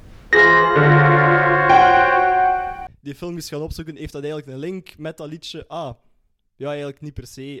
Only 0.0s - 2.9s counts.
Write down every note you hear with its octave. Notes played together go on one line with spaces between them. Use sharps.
E3 F4 G#4 C5 A#6
D3 F#4 C5 C#5
F#5 G5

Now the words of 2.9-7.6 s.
Die film is gaan opzoeken. Heeft dat eigenlijk een link met dat liedje? Ah... Ja, eigenlijk niet per se.